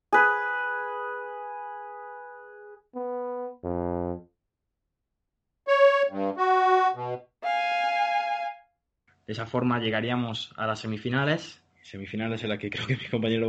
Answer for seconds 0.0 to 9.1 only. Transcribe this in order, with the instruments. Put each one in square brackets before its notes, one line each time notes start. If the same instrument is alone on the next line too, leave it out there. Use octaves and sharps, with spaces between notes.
[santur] G#4 B4
[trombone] B3
F2
[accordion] C#5
G2
F#4
B2
[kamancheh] F5 G#5